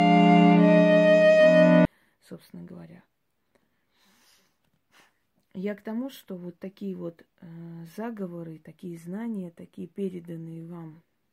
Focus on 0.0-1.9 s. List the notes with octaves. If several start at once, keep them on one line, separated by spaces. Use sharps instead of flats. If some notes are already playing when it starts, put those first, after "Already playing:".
Already playing: F3 G#3 D4 F5
D#5
F3 B3 D4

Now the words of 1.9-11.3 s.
собственно говоря. Я к тому, что вот такие вот э, заговоры, такие знания, такие переданные вам